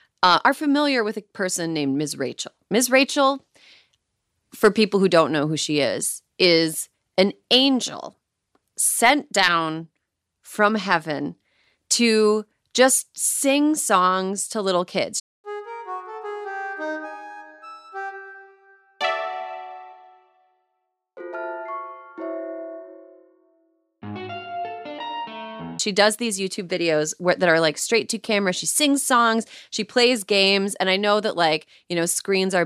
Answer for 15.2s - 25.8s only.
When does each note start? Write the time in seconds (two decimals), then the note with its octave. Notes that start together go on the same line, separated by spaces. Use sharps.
15.46 G#4
15.66 A#4
15.86 F#4
16.07 A4
16.23 G#4
16.45 G4
16.79 D#4
17.03 G#5
17.63 E6
17.94 G4
19.01 F#4 A4 D5 E5
21.17 F4 F#4 A4 C5
21.33 E5 A5 F6
21.65 C#6 C7
22.18 E4 F#4 C5 C#5 E5
24.03 G#2
24.16 F#4
24.29 F5
24.65 A4
24.85 D4
25.00 A#5
25.27 A3
25.59 E2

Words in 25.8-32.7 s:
She does these YouTube videos where, that are like straight to camera. She sings songs, she plays games, and I know that like you know screens are